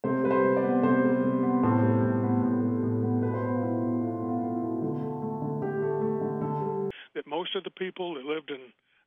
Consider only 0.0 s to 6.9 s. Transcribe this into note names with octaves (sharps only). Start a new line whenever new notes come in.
C3 C5
G3 B4
C5
C3
D5
B3
C3 C5
G3
C3
B3
A2 C5
G3
A2
B3
A2
G3
A2
B3
B2 B4
C5
B3 B4
F4
B3 E4
B2
B2 F4
B3
F4
B3
E4
B2
D3 F4
A3
A3
D3
D3 G4
A3
A3
D3
D3 A4
G3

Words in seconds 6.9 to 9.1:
that most of the people that lived in